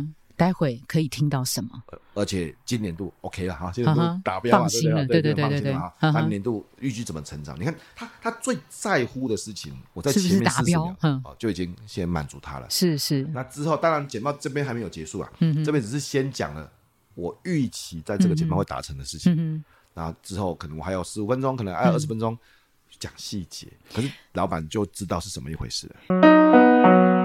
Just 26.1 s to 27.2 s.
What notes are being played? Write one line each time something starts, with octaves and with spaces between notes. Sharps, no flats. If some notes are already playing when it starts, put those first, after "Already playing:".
Already playing: F#3
D#4
B3
F#3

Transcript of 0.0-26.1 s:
待会可以听到什么？而且今年度 OK 了哈，今年度达标了，对对对对对对。明年度预计怎么成长？你看他他最在乎的事情，我在前面四十秒就已经先满足他了。是是。那之后当然简报这边还没有结束啊，这边只是先讲了我预期在这个简报会达成的事情。然后之后可能我还有十五分钟，可能还有二十分钟。讲细节，可是老板就知道是什么一回事了。